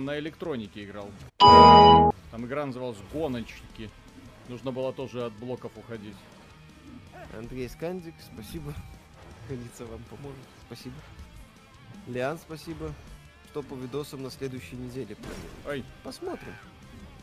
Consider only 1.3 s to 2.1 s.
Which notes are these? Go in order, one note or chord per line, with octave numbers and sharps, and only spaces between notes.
E2 G#3 A#3 G#4 B5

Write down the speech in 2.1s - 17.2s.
Там игра называлась «Гоночники». Нужно было тоже от блоков уходить. Андрей Скандик, спасибо. Ходиться вам поможет. Спасибо. Лиан, спасибо. Что по видосам на следующей неделе? Ой, Посмотрим.